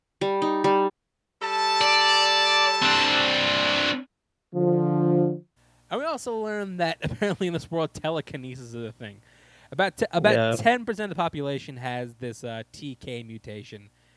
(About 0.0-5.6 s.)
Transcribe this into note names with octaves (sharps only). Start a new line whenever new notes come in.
G3
D#4
G3
G3 A4 A5
D5
C4 D4
D3 F3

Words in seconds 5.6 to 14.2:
and we also learn that apparently in this world telekinesis is a thing. About t- about ten percent of the population has this uh, TK mutation,